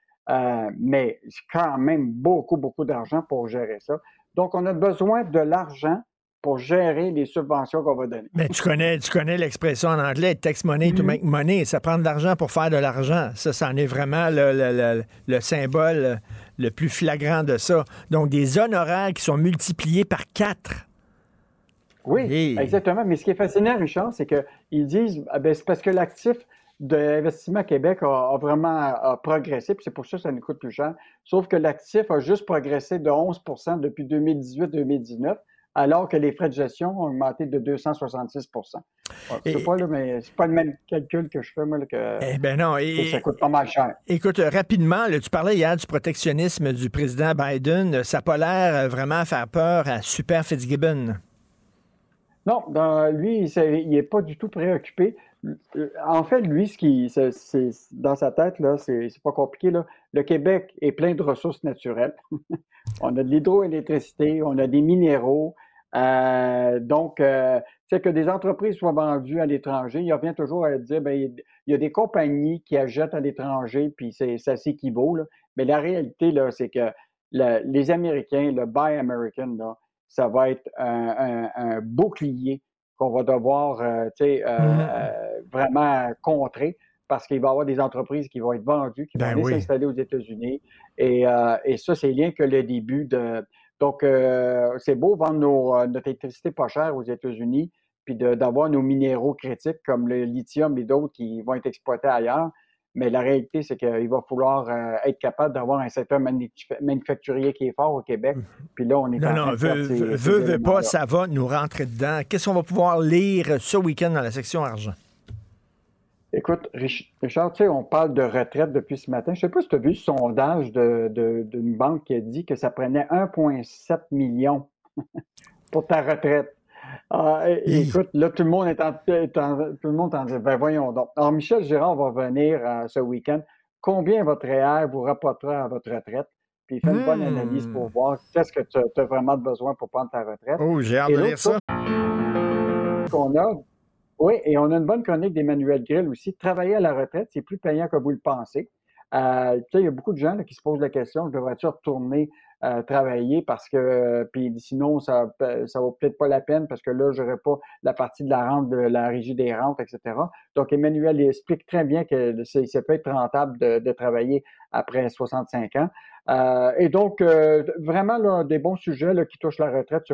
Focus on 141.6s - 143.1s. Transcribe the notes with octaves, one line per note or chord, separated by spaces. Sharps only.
A#1
A3
A#1
A#2
F3
A3
F3
F3